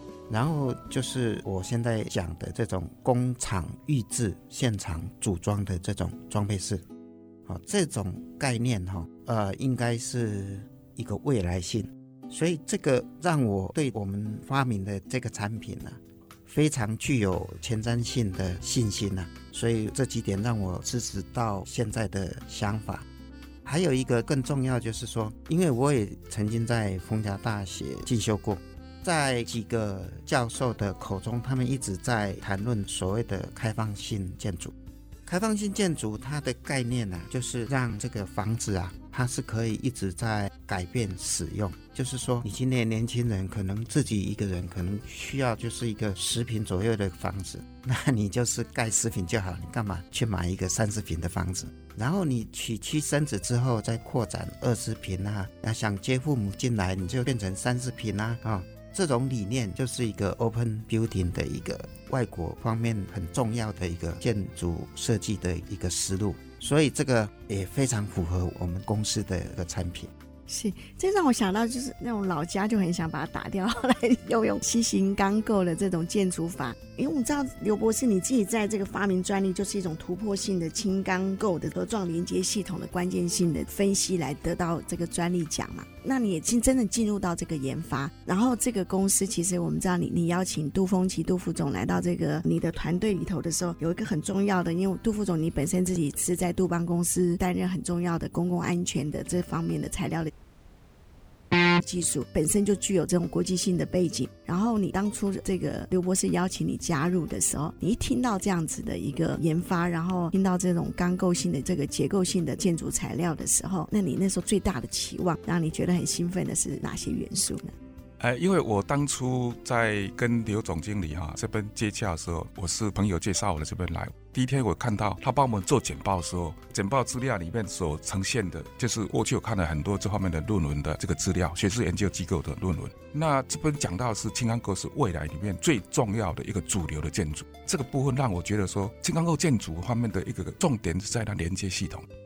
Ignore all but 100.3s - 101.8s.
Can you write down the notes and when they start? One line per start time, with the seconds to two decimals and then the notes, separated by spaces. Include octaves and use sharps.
101.52 F3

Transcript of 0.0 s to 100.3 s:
然后就是我现在讲的这种工厂预制现场组装的这种装配式，啊，这种概念哈，呃，应该是。一个未来性，所以这个让我对我们发明的这个产品呢，非常具有前瞻性的信心呐。所以这几点让我支持到现在的想法。还有一个更重要就是说，因为我也曾经在逢甲大学进修过，在几个教授的口中，他们一直在谈论所谓的开放性建筑。开放性建筑它的概念呢，就是让这个房子啊。它是可以一直在改变使用，就是说，你今年年轻人可能自己一个人可能需要就是一个十平左右的房子， 那你就是盖十平就好，你干嘛去买一个三十平的房子？然后你娶妻生子之后再扩展二十平啊，那想接父母进来，你就变成三十平啊啊、哦，这种理念就是一个 open building 的一个 外国方面很重要的一个建筑设计的一个思路。所以这个也非常符合我们公司的一个产品。是，这让我想到就是那种老家就很想把它打掉，后来又用新型钢构的这种建筑法。因为我们知道刘博士你自己在这个发明专利，就是一种突破性的轻钢构的盒状连接系统的关键性的分析，来得到这个专利奖嘛。那你也进真的进入到这个研发，然后这个公司其实我们知道你你邀请杜峰奇杜副总来到这个你的团队里头的时候，有一个很重要的，因为杜副总你本身自己是在杜邦公司担任很重要的公共安全的这方面的材料的。